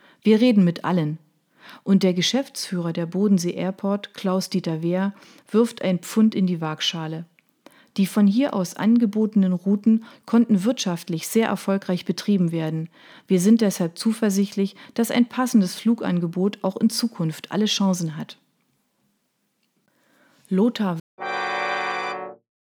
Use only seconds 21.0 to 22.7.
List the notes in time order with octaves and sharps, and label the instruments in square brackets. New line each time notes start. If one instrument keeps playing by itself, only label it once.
[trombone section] A#2 D3 F#3 [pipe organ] B4 D6 [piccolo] G5